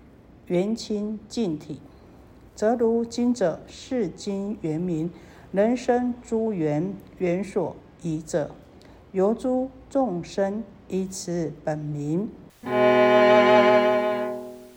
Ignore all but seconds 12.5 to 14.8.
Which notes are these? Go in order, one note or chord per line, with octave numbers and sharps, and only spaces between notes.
B2 G#3